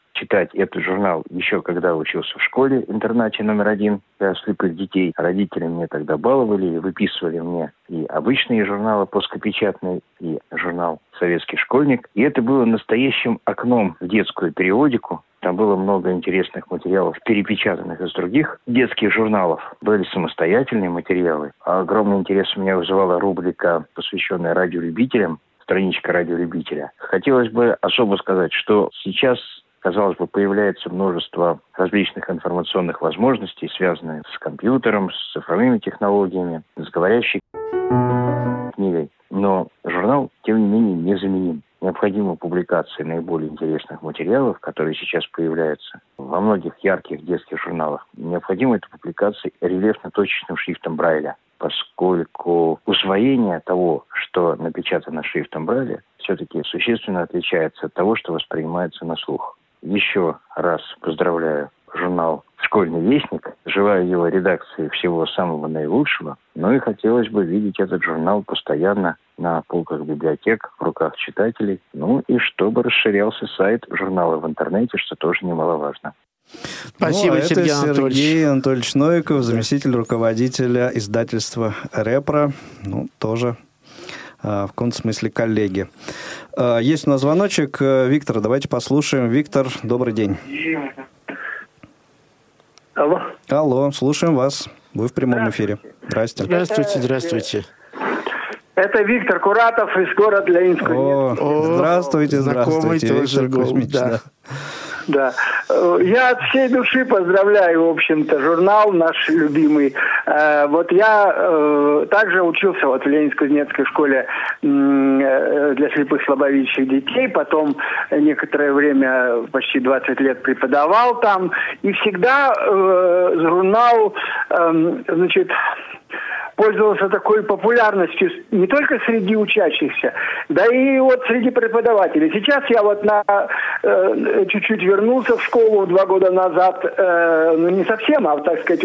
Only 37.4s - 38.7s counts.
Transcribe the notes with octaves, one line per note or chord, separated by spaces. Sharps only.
A4
F#4
B2 B3
B3
D4
B3